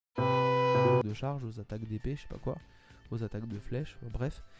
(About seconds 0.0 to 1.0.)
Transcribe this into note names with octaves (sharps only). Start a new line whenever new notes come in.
C3 B4
C3
B2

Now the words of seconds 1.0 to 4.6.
de, charge, aux attaques d'épée, je sais pas quoi, aux attaques de flèches, bref.